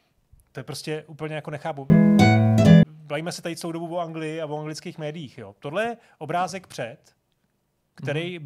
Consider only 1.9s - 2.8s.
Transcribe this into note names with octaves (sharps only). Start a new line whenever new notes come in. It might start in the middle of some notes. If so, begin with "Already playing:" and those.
Already playing: E3 G#3
A2 F#5
E5
E3 G#3 D5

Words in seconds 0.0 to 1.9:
To je prostě úplně jako nechápu.